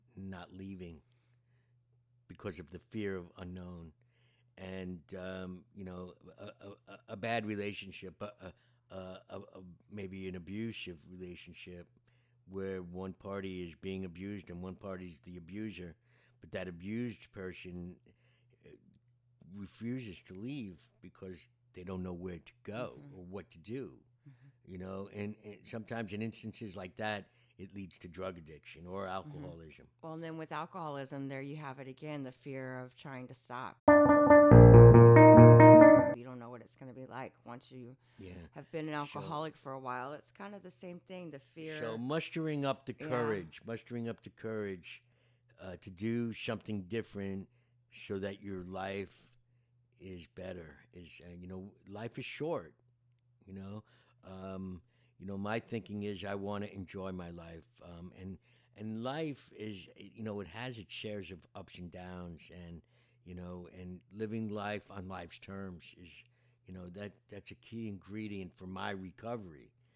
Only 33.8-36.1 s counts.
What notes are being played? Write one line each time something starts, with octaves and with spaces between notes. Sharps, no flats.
D4
D4
D4
A#1
A#2
A#2
D#4
A#2
D#4
D4